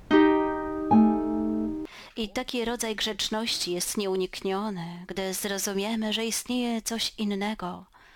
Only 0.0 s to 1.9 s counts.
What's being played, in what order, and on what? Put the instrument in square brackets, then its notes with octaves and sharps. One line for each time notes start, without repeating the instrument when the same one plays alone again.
[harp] D#4 G4
[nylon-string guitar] A3 G#5